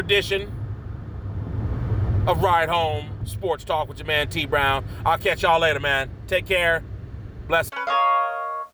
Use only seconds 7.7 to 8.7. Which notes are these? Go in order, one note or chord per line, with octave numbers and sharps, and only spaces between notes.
C#4 B4
A#4 C#5 D#5 F5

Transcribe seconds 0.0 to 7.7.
edition of Ride Home Sports Talk with your man T Brown. I'll catch y'all later, man. Take care. Bless